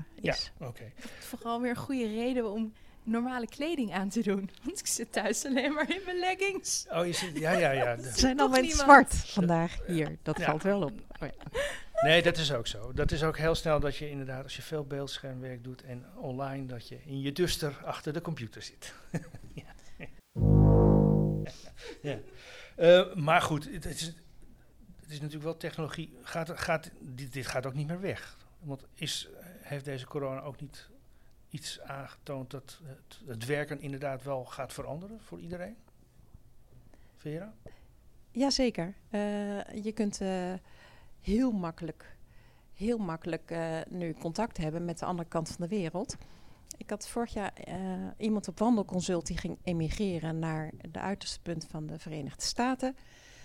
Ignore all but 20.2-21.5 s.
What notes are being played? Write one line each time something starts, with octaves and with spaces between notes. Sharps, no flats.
G#1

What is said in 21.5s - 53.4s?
ja. Uh, maar goed, het is, het is natuurlijk wel technologie. Gaat, gaat, dit, dit gaat ook niet meer weg. Want is, heeft deze corona ook niet iets aangetoond dat het, het, werken inderdaad wel gaat veranderen voor iedereen? Vera? Jazeker. Uh, je kunt uh, heel makkelijk, heel makkelijk uh, nu contact hebben met de andere kant van de wereld. Ik had vorig jaar iemand op wandelconsult die ging emigreren naar de uiterste punt van de Verenigde Staten.